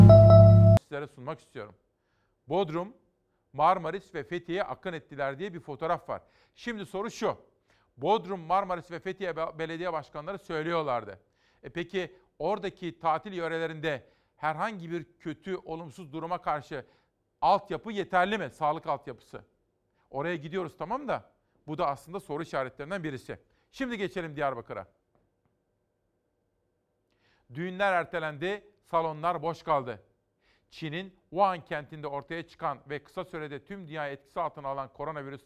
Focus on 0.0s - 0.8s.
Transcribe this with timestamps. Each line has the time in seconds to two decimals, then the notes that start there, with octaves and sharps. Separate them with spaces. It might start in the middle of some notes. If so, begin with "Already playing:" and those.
Already playing: A1 G#2 F3
0.09 E5
0.30 E5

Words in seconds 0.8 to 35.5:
sizlere sunmak istiyorum. Bodrum, Marmaris ve Fethiye'ye akın ettiler diye bir fotoğraf var. Şimdi soru şu. Bodrum, Marmaris ve Fethiye belediye başkanları söylüyorlardı. E peki oradaki tatil yörelerinde herhangi bir kötü, olumsuz duruma karşı altyapı yeterli mi? Sağlık altyapısı. Oraya gidiyoruz tamam da bu da aslında soru işaretlerinden birisi. Şimdi geçelim Diyarbakır'a. Düğünler ertelendi, salonlar boş kaldı. Çin'in Wuhan kentinde ortaya çıkan ve kısa sürede tüm dünya etkisi altına alan koronavirüs